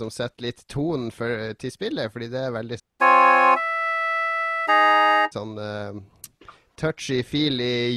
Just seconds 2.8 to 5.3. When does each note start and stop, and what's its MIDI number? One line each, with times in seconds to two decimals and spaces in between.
3.01 3.54 60
3.01 3.54 65
3.01 3.54 73
3.01 3.54 80
3.56 4.66 76
4.68 5.25 63
4.68 5.25 68
4.68 5.25 82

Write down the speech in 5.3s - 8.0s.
sånn uh, touchy-feely,